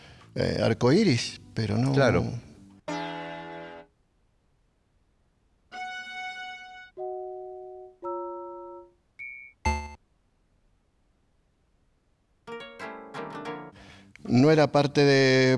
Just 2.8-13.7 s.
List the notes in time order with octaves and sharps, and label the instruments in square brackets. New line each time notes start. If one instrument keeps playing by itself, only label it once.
[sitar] E2 D4
[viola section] F#5
[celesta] F#4 D#5 F#5
F4 C#5 A#5 E6
C#7 D7
[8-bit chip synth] D2 A5 C7
[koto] A#3 A#4
C#5
G3 A3 C#4 E4 C5
D#3 G3 A3 A#3 C4 C#4
C3 A3 D4
D3 F3 A#3 E4 A#4 C#5